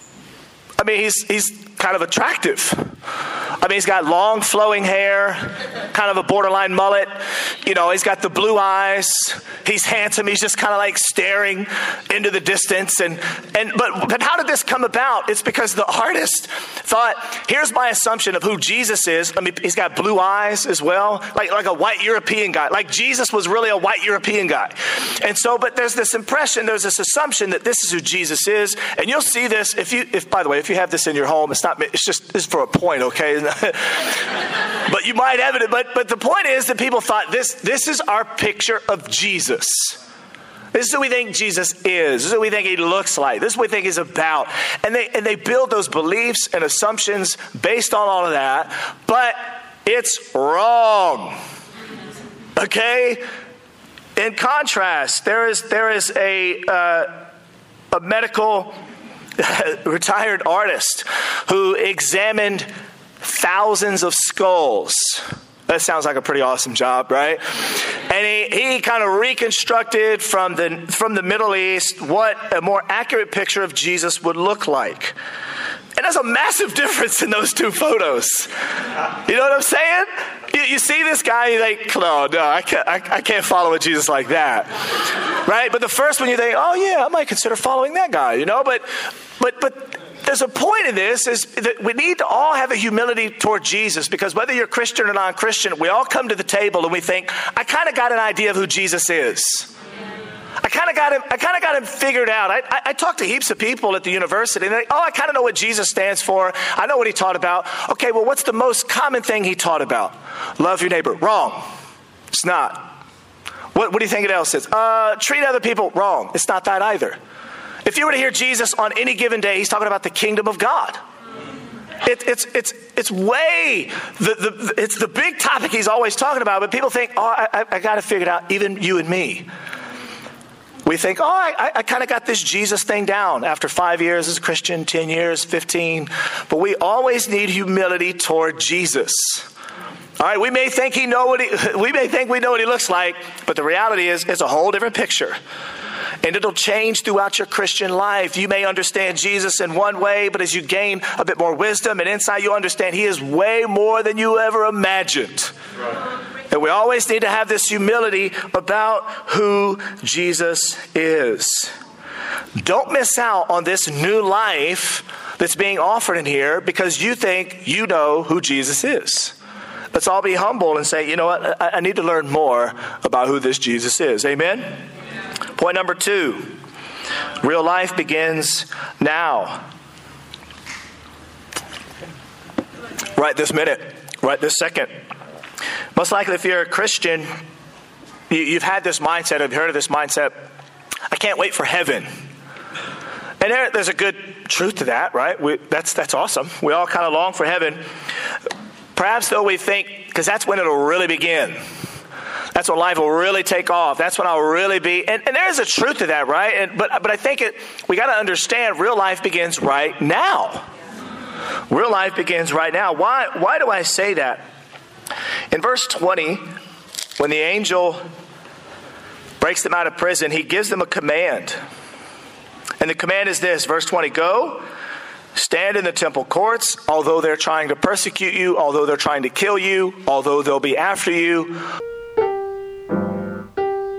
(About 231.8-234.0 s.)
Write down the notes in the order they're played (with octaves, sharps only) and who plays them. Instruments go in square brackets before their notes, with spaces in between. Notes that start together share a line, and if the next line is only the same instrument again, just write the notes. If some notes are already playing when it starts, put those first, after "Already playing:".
Already playing: [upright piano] A#4
A4
G4
A1 G2 F3
G4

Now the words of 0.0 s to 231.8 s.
I mean, he's, he's kind of attractive. I mean, he's got long flowing hair, kind of a borderline mullet. You know, he's got the blue eyes. He's handsome. He's just kind of like staring into the distance. And, and but, but how did this come about? It's because the artist thought, here's my assumption of who Jesus is. I mean, he's got blue eyes as well, like, like a white European guy. Like Jesus was really a white European guy. And so, but there's this impression, there's this assumption that this is who Jesus is. And you'll see this if you, if, by the way, if you have this in your home, it's not it's just, it's for a point, okay? but you might have it, but, but the point is that people thought this, this is our picture of Jesus. This is what we think Jesus is. This is what we think he looks like. This is what we think he's about. And they, and they build those beliefs and assumptions based on all of that, but it's wrong. Okay? In contrast, there is, there is a, uh, a medical retired artist who examined thousands of skulls. That sounds like a pretty awesome job, right? And he, he kind of reconstructed from the, from the Middle East what a more accurate picture of Jesus would look like. And there's a massive difference in those two photos. You know what I'm saying? You, you see this guy, you think, no, no, I can't, I, I can't follow a Jesus like that. Right? But the first one you think, oh yeah, I might consider following that guy, you know? But, but, but there's a point in this is that we need to all have a humility toward Jesus because whether you're Christian or non-Christian, we all come to the table and we think, I kind of got an idea of who Jesus is. I kind of got him. I kind of got him figured out. I, I, I, talked to heaps of people at the university, and they, oh, I kind of know what Jesus stands for. I know what he taught about. Okay, well, what's the most common thing he taught about? Love your neighbor. Wrong. It's not. What, what do you think it else is? Uh, treat other people wrong. It's not that either. If you were to hear Jesus on any given day, he's talking about the kingdom of God. It, it's, it's, it's way, the, the, it's the big topic he's always talking about, but people think, oh, I, I got to figure it out, even you and me. We think, oh, I, I kind of got this Jesus thing down after five years as a Christian, 10 years, 15. But we always need humility toward Jesus. All right, we may think he know what he, we may think we know what he looks like, but the reality is it's a whole different picture. And it'll change throughout your Christian life. You may understand Jesus in one way, but as you gain a bit more wisdom and insight, you understand he is way more than you ever imagined. Right. And we always need to have this humility about who Jesus is. Don't miss out on this new life that's being offered in here because you think you know who Jesus is. Let's all be humble and say, you know what, I, I need to learn more about who this Jesus is. Amen? Point number two real life begins now. Right this minute, right this second. Most likely, if you're a Christian, you've had this mindset, have heard of this mindset, I can't wait for heaven. And there, there's a good truth to that, right? We, that's, that's awesome. We all kind of long for heaven. Perhaps, though, we think, because that's when it'll really begin. That's when life will really take off. That's when I'll really be. And, and there is a truth to that, right? And, but, but I think it, we got to understand real life begins right now. Real life begins right now. Why, why do I say that? In verse 20, when the angel breaks them out of prison, he gives them a command. And the command is this verse 20 Go, stand in the temple courts, although they're trying to persecute you, although they're trying to kill you, although they'll be after you.